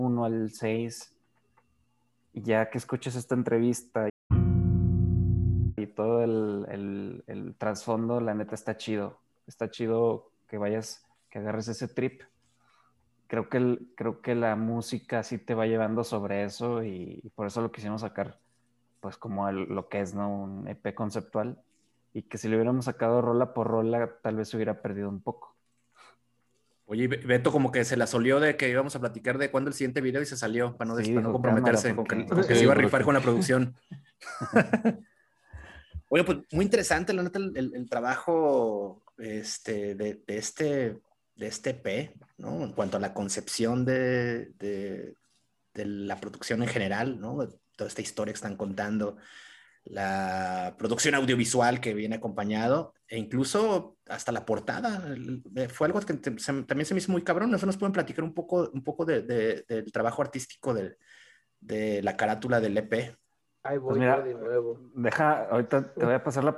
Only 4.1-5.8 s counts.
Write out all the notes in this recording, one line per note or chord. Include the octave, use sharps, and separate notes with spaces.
A#1 F#2 B2 F3